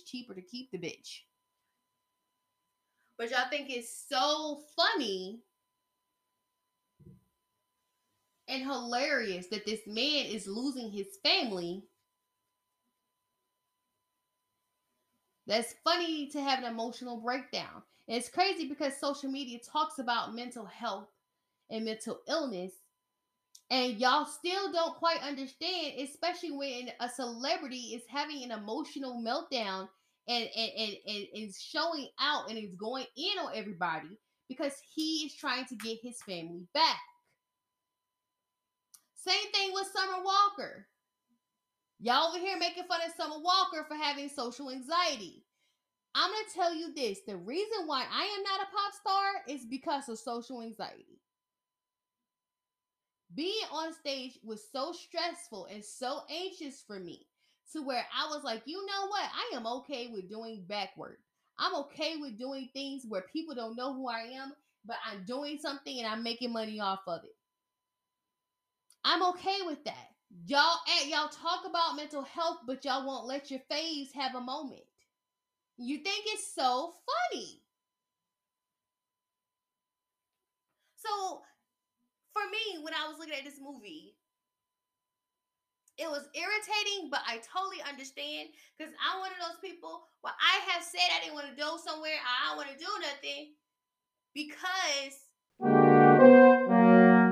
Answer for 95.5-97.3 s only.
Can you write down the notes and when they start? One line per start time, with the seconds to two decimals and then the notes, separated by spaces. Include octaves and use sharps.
95.62 D3 G#3 A#3 F#4 G4
96.17 B3 C5
96.68 F#3 A#3